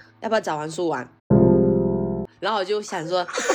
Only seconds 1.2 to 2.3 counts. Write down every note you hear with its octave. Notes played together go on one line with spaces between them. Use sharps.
C2 F3 G3 G#3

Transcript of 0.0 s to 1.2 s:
要不要找王叔玩？